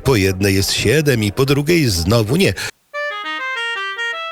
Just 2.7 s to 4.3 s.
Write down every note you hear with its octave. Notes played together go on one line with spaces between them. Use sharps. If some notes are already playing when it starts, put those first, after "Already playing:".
D5
G#4
D#4
C5
A#4
G4
A#4
E5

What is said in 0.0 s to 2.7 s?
po jednej jest siedem i po drugiej znowu nie.